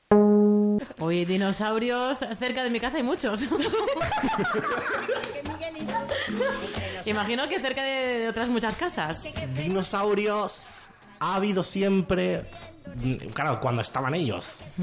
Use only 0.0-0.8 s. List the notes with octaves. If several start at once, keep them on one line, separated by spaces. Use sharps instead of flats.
G#3